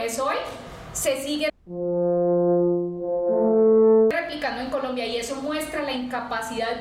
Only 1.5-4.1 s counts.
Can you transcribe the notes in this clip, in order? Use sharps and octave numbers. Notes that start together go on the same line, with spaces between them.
F3
F3
A3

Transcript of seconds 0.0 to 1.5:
es hoy, se sigue